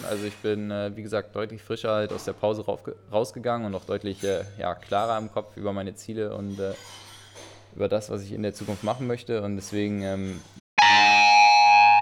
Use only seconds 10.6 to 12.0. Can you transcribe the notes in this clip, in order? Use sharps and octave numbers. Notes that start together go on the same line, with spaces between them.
G#5 A#5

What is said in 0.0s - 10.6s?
Also ich bin, äh, wie gesagt, deutlich frischer halt aus der Pause rausgegangen und auch deutlich äh, ja, klarer im Kopf über meine Ziele und über das, was ich in der Zukunft machen möchte. Und deswegen ähm,